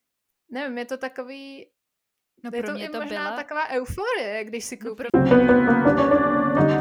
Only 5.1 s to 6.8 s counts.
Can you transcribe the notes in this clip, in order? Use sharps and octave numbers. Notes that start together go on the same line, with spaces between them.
D2 C#3 F#3 C4
B3
B3
A#3
D2 D3 G3 D4
C#4
D4
D3 G3 D#4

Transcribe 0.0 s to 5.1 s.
nevím, je to takový No pro je to mě to možná byla taková euforie, když si koupíš no pro